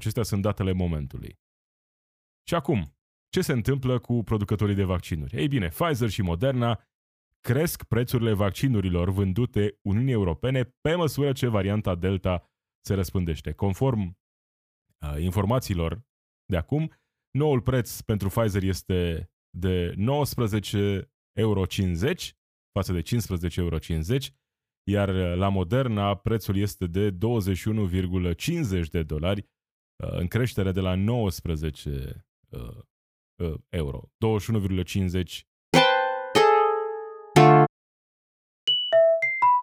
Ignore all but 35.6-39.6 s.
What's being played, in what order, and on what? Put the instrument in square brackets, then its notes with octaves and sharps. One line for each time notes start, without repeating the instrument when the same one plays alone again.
[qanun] B4 C5 G5 A5
G#4 A4 D#5
D3 A3 F4 A4
[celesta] F#7
E5
C7
B5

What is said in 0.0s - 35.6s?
Acestea sunt datele momentului. Și acum, ce se întâmplă cu producătorii de vaccinuri? Ei bine, Pfizer și Moderna cresc prețurile vaccinurilor vândute Uniunii Europene pe măsură ce varianta Delta se răspândește. Conform uh, informațiilor de acum, noul preț pentru Pfizer este de 19,50 euro față de 15,50 euro, iar la Moderna prețul este de 21,50 de dolari, uh, în creștere de la 19 uh, Uh, euro. 21,50